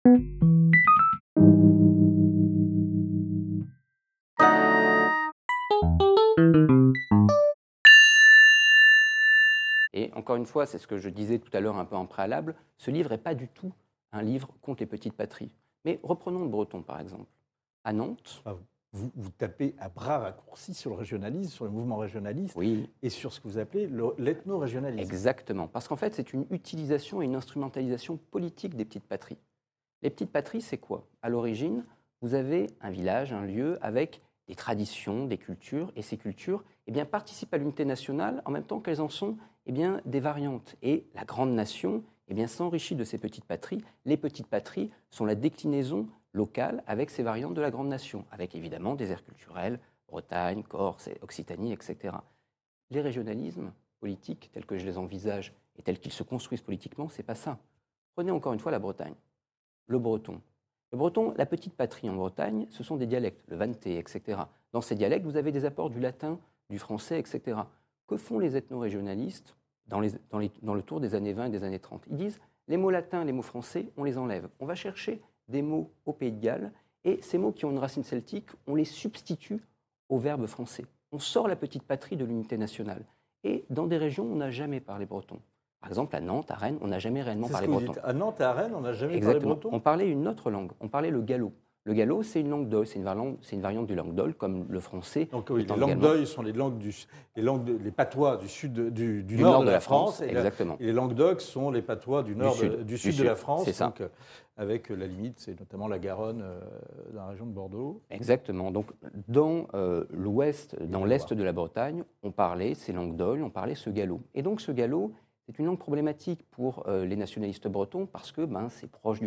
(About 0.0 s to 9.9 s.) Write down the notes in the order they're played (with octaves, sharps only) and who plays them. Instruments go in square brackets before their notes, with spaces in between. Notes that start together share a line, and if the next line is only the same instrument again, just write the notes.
[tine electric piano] B3
G1
E3
B6
D#6
E6
[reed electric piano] G#2 E3 G3 D#4
[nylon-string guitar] F2 D3 F#5 [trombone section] F#3 A3 [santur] D#4 [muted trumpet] A#5
[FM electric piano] B5
G#4
E2
G4
A4
E3
D#3
C3
B6
G#2
D5
[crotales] A6 F7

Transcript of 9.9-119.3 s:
Et encore une fois, c'est ce que je disais tout à l'heure un peu en préalable, ce livre n'est pas du tout un livre contre les petites patries. Mais reprenons le breton, par exemple. À Nantes, ah, vous, tapez à bras raccourcis sur le régionalisme, sur le mouvement régionaliste et sur ce que vous appelez l'ethno-régionalisme. Exactement, parce qu'en fait, c'est une utilisation et une instrumentalisation politique des petites patries. Les petites patries, c'est quoi? À l'origine, vous avez un village, un lieu avec des traditions, des cultures, et ces cultures eh participent à l'unité nationale en même temps qu'elles en sont eh des variantes. Et la grande nation eh s'enrichit de ces petites patries. Les petites patries sont la déclinaison locale avec ces variantes de la grande nation, avec évidemment des aires culturelles, Bretagne, Corse, Occitanie, etc. Les régionalismes politiques, tels que je les envisage et tels qu'ils se construisent politiquement, c'est pas ça. Prenez encore une fois la Bretagne. Le breton. Le breton, la petite patrie en Bretagne, ce sont des dialectes, le vanté, etc. Dans ces dialectes, vous avez des apports du latin, du français, etc. Que font les ethno-régionalistes dans, le tour des années 20 et des années 30 Ils disent les mots latins, les mots français, on les enlève. On va chercher des mots au Pays de Galles, et ces mots qui ont une racine celtique, on les substitue au verbe français. On sort la petite patrie de l'unité nationale. Et dans des régions, on n'a jamais parlé breton. Par exemple, à Nantes, à Rennes, on n'a jamais réellement parlé breton. À Nantes et à Rennes, on n'a jamais parlé breton On parlait une autre langue, on parlait le gallo. Le gallo, c'est une langue d'oï, c'est une, variante, une variante du langue comme le français. Donc les langues d'oï sont les langues du, les langues les patois du sud, du, nord, de, la France, exactement. et les langues d'oc sont les patois du nord, du sud, de la France. C'est ça. Euh, avec la limite, c'est notamment la Garonne euh, dans la région de Bordeaux. Exactement. Donc dans euh, l'ouest, dans l'est de la Bretagne, on parlait ces langues d'oï, on parlait ce gallo. Et donc ce gallo, c'est une langue problématique pour euh, les nationalistes bretons parce que ben, c'est proche du